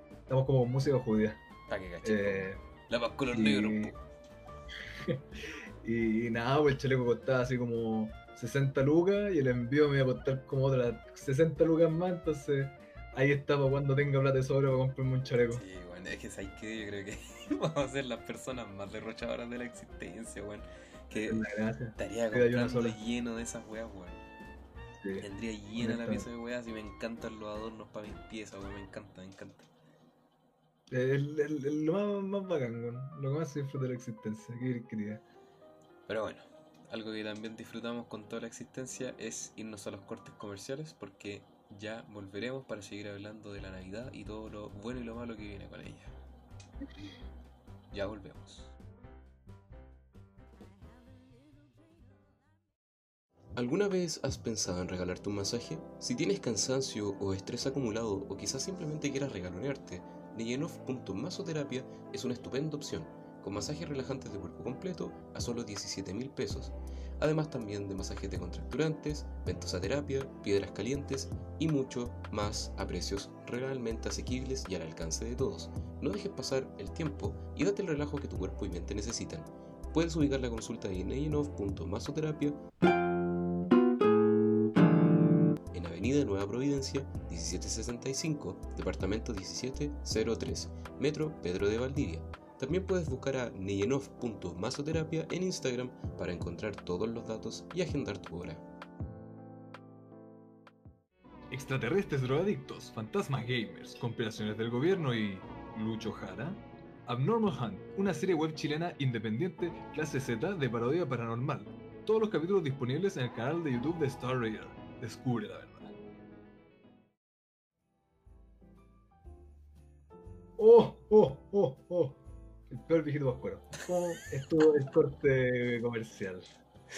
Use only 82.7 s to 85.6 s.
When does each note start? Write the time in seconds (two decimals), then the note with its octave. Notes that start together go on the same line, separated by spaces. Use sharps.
82.82 F2 F4 F5 G5
83.71 B3 F4 F#4
84.01 A2 G#4
84.76 A2 D3 E3 F3 G3 G#3